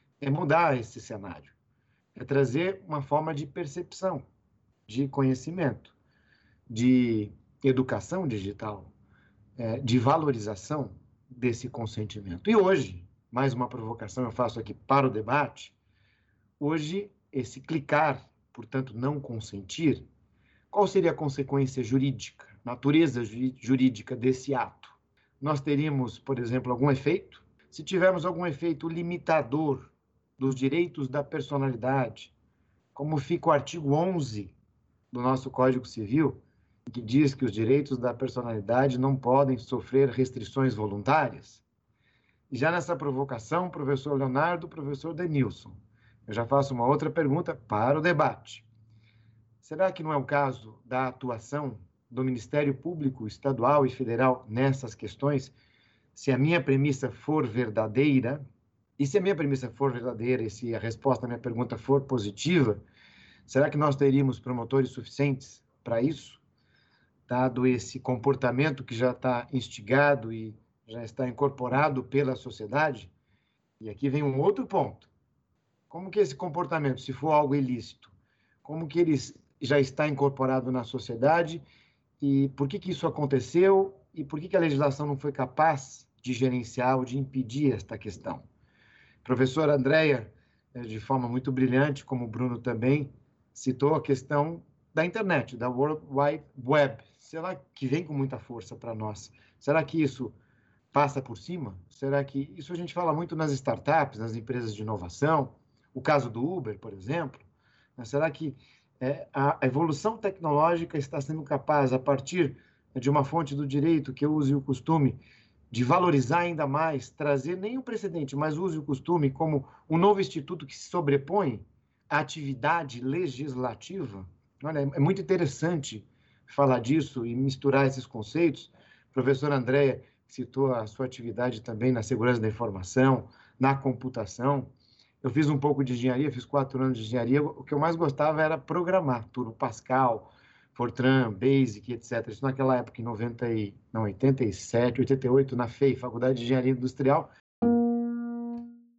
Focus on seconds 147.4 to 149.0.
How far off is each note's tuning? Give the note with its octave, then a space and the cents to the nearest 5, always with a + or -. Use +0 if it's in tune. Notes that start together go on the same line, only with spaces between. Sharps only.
A#3 +25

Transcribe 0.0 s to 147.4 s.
é mudar esse cenário, é trazer uma forma de percepção, de conhecimento, de educação digital, é, de valorização desse consentimento. E hoje, mais uma provocação eu faço aqui para o debate, hoje esse clicar, portanto não consentir, qual seria a consequência jurídica, natureza jurídica desse ato? Nós teríamos, por exemplo, algum efeito? Se tivermos algum efeito limitador dos direitos da personalidade, como fica o artigo 11 do nosso Código Civil, que diz que os direitos da personalidade não podem sofrer restrições voluntárias? E já nessa provocação, professor Leonardo, professor Denilson, eu já faço uma outra pergunta para o debate. Será que não é o caso da atuação do Ministério Público Estadual e Federal nessas questões? Se a minha premissa for verdadeira, e se a minha premissa for verdadeira e se a resposta à minha pergunta for positiva, será que nós teríamos promotores suficientes para isso? dado esse comportamento que já está instigado e já está incorporado pela sociedade. E aqui vem um outro ponto. Como que esse comportamento, se for algo ilícito, como que ele já está incorporado na sociedade e por que que isso aconteceu e por que que a legislação não foi capaz de gerenciar ou de impedir esta questão? Professora Andréia, eh, de forma muito brilhante, como o Bruno também, citou a questão da internet, da World Wide Web, será que vem com muita força para nós? Será que isso passa por cima? Será que isso a gente fala muito nas startups, nas empresas de inovação? O caso do Uber, por exemplo. Né? Será que é, a evolução tecnológica está sendo capaz, a partir de uma fonte do direito que eu use o costume de valorizar ainda mais, trazer nem o precedente, mas use o costume como um novo instituto que se sobrepõe à atividade legislativa. Olha, é muito interessante falar disso e misturar esses conceitos. A professora Andréia citou a sua atividade também na segurança da informação, na computação. Eu fiz um pouco de engenharia, fiz quatro anos de engenharia. O que eu mais gostava era programar, tudo Pascal, Fortran, Basic, etc. Isso naquela época, em 90 e, não, 87, 88, na FEI, Faculdade de Engenharia Industrial,